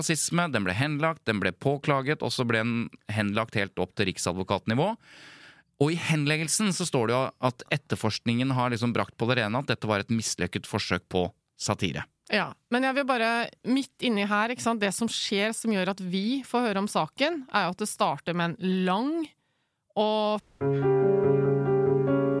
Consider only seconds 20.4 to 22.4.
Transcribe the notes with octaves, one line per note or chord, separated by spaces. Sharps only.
C#3
G4
G3
C#3
C#3
G4
C#3
C#4